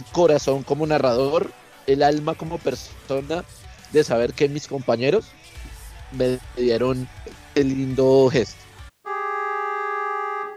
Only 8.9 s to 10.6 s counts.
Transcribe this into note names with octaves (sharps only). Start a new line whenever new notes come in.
G4 G#4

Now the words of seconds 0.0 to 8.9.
corazón como narrador, el alma como persona, de saber que mis compañeros me dieron el lindo gesto.